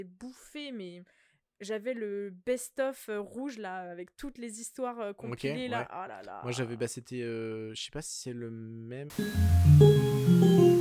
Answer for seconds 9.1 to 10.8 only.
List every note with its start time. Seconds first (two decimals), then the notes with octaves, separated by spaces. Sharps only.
9.19 G#3
9.35 F2
9.49 F2
9.65 D3
9.80 G#3 G#4
9.96 C3
10.11 C3
10.27 F3
10.42 G#3 G4
10.58 C3 F4